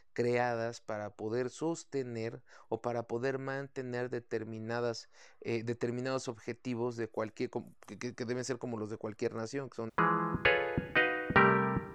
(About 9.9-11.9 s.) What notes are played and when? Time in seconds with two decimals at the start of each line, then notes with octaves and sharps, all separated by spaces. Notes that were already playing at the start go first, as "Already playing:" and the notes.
9.98 E3 F3 G#3 G#4
10.45 F4 G#4 A4 B4 C#5 D#5
10.96 D#4 F#4 B4 D#5 F5
11.36 C3 G3 A3 G4 A#4